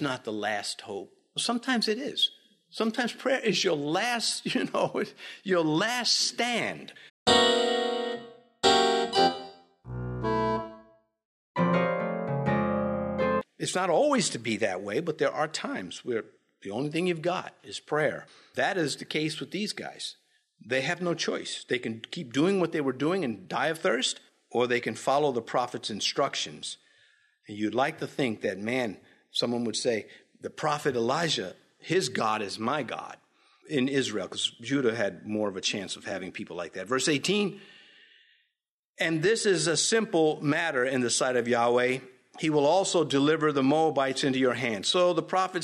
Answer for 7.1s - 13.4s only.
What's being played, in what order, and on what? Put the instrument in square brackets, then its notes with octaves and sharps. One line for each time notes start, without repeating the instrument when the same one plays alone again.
[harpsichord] A#3 B3 C#4 D#4 E4 F#4
F#3 A#3 C#4 G4 E5
F2 G4 B5
[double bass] B1
[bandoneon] A3 E4
[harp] E1 F3 C4 D5 B5
G4 A#4 C#5 D#5 F5
A3
C#3
F2 G#3 C#4 D5 A#6
C4 G#4 A4 C5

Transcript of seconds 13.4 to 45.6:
It's not always to be that way, but there are times where the only thing you've got is prayer. That is the case with these guys. They have no choice. They can keep doing what they were doing and die of thirst, or they can follow the prophet's instructions. And you'd like to think that, man, someone would say, the prophet Elijah, his God is my God in Israel, because Judah had more of a chance of having people like that. Verse 18, and this is a simple matter in the sight of Yahweh he will also deliver the Moabites into your hand. So the prophet